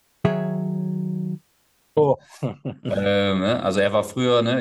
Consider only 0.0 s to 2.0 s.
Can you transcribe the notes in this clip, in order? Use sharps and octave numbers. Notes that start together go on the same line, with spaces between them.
D#3 F#3 G#4 C#5 E5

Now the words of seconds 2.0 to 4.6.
Oh. ähm, ne? Also er war früher, ne?